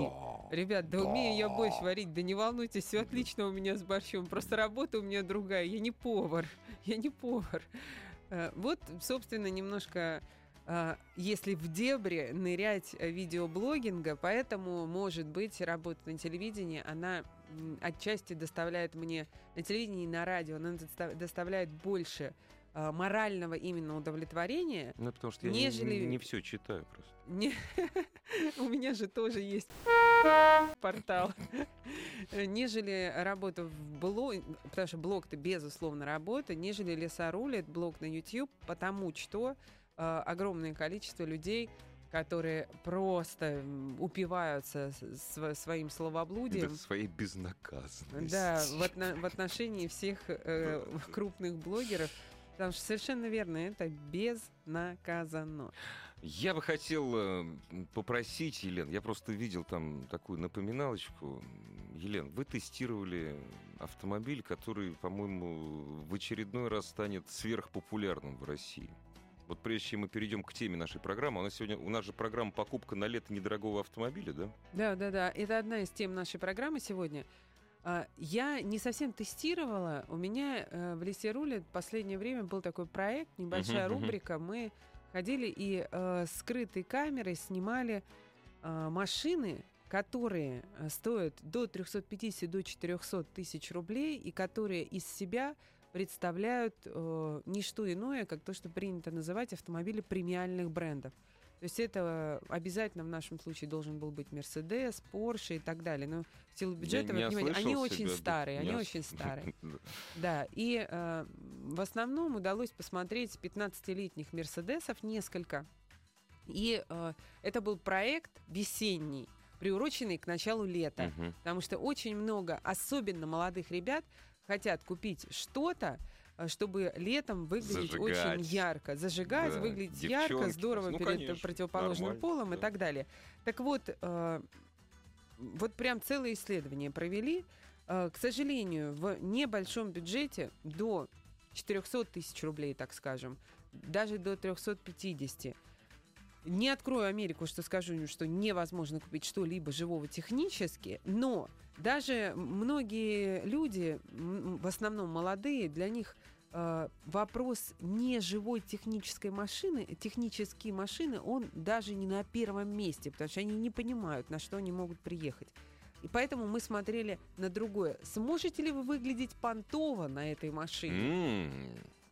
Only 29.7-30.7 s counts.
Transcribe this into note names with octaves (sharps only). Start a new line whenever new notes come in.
A#4
D#4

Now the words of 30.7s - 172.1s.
портал. Нежели работа в блог, потому что блог-то безусловно работа, нежели леса рулит, блог на YouTube, потому что э, огромное количество людей которые просто упиваются своим словоблудием. Да, своей безнаказанностью. Да, в, отно- в отношении всех э, крупных блогеров. Потому что совершенно верно, это безнаказанно. Я бы хотел э, попросить, Елен, я просто видел там такую напоминалочку. Елен, вы тестировали автомобиль, который, по-моему, в очередной раз станет сверхпопулярным в России. Вот прежде чем мы перейдем к теме нашей программы, у нас сегодня у нас же программа покупка на лето недорогого автомобиля, да? Да, да, да. Это одна из тем нашей программы сегодня. А, я не совсем тестировала. У меня э, в Лисе Руле в последнее время был такой проект, небольшая uh-huh, рубрика. Uh-huh. Мы ходили и э, скрытой камерой снимали э, машины, которые э, стоят до 350 до 400 тысяч рублей и которые из себя представляют э, не что иное, как то, что принято называть автомобили премиальных брендов. То есть это обязательно в нашем случае должен был быть Мерседес, Порше и так далее. Но в силу бюджета, вы понимаете, они очень себя, старые, да, они ос... очень старые. Да, и э, в основном удалось посмотреть 15-летних Мерседесов несколько. И э, это был проект весенний, приуроченный к началу лета. Угу. Потому что очень много, особенно молодых ребят, хотят купить что-то, э, чтобы летом выглядеть Зажигать. очень ярко. Зажигать, да. выглядеть Девчонки. ярко, здорово ну, перед конечно, противоположным нормально, полом да. и так далее. Так вот, э, вот прям целое исследование провели. Э, к сожалению, в небольшом бюджете до 400 тысяч рублей, так скажем, даже до 350 не открою Америку, что скажу, что невозможно купить что-либо живого технически, но даже многие люди, в основном молодые, для них э, вопрос не живой технической машины, технические машины, он даже не на первом месте, потому что они не понимают, на что они могут приехать. И поэтому мы смотрели на другое. Сможете ли вы выглядеть понтово на этой машине? Mm